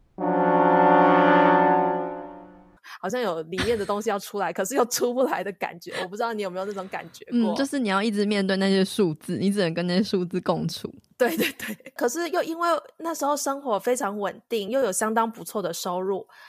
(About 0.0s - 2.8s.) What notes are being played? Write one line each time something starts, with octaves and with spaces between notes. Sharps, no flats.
F3 F#3 C#4 D4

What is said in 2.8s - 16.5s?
好像有里面的东西要出来，可是又出不来的感觉。我不知道你有没有那种感觉过？嗯，就是你要一直面对那些数字，你只能跟那些数字共处。对对对。可是又因为那时候生活非常稳定，又有相当不错的收入，